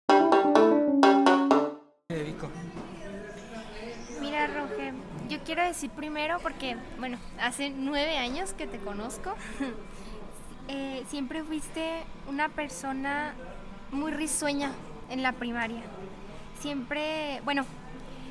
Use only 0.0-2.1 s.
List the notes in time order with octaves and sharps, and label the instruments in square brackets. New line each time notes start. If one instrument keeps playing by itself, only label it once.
[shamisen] G3 [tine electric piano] D4
[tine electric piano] E4
[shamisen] G3
[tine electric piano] D4
[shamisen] A3 [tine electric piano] E4
[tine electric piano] D4
C#4
[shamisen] G3
F#3
D3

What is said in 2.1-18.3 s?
dedico? Mira, Roger, yo quiero decir primero, porque, bueno, hace nueve años que te conozco, eh, siempre fuiste una persona muy risueña en la primaria. Siempre, bueno,